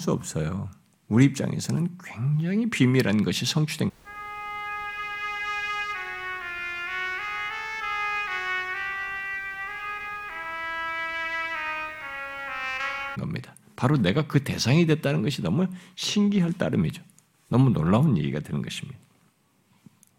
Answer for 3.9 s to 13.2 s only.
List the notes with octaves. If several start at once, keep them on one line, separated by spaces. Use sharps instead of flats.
G#4
F#4
F4
F#4
G#4
A4
G#4
F#4
G4
G#4
G#4
E4
D#4
C#4
C4
C#4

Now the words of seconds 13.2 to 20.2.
겁니다. 바로 내가 그 대상이 됐다는 것이 너무 신기할 따름이죠. 너무 놀라운 얘기가 되는 것입니다.